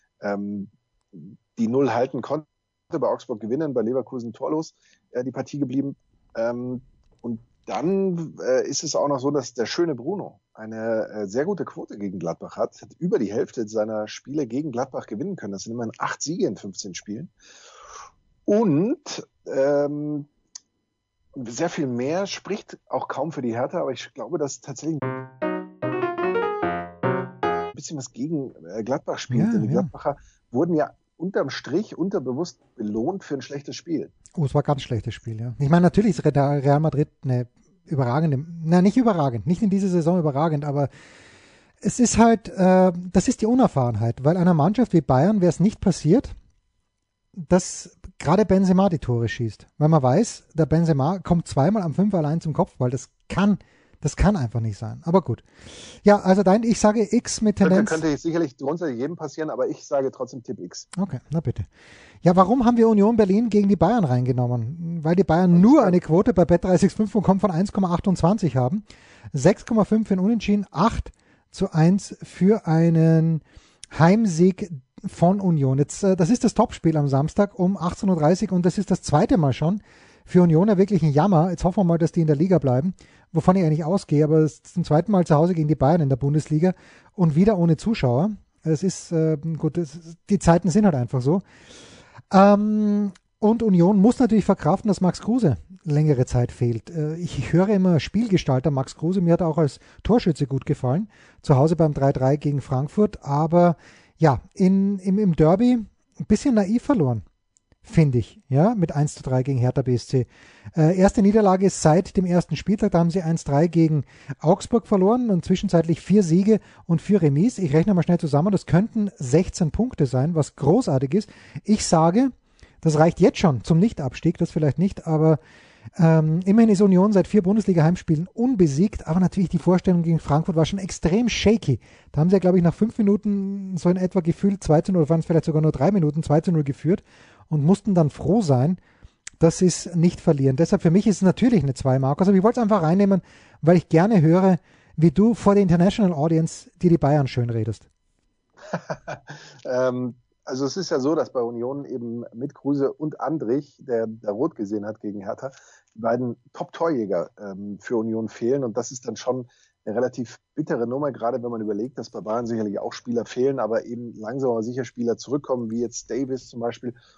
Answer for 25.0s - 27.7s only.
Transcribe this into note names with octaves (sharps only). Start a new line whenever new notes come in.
C3
F#3 D#4
C3 D#4
F#4
F4
F4
F#3 F#4
A#4
G#4
F2
C3 F#3
F2 G#4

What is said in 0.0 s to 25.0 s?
ähm, die Null halten konnte. Bei Augsburg gewinnen, bei Leverkusen torlos äh, die Partie geblieben. Ähm, und dann äh, ist es auch noch so, dass der schöne Bruno eine äh, sehr gute Quote gegen Gladbach hat, hat über die Hälfte seiner Spiele gegen Gladbach gewinnen können. Das sind immerhin acht Siege in 15 Spielen. Und ähm, sehr viel mehr spricht auch kaum für die Hertha, aber ich glaube, dass tatsächlich ein